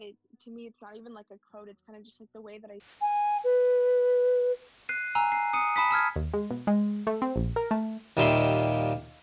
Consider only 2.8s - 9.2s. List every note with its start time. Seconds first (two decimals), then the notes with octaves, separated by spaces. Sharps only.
3.01 G#5
3.44 B4
4.89 F#6 C7 D#7
5.15 G#5 A#5 E6 D#7
5.32 C7
5.53 D#6 C#7 D#7
5.76 A5 B5 D#6 B6
5.91 A5 E6 F6 G#6
6.16 D#2
6.33 G#3
6.51 B2
6.67 G#3
7.07 A3
7.22 C4
7.36 A#1
7.56 A#4
7.71 A3
8.17 D#2 A#2 D#3 G3 E5 C6